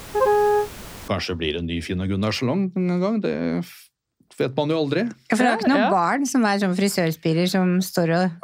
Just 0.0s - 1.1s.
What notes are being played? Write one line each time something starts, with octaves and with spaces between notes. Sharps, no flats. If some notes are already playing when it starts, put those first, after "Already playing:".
G#4
C5
G#4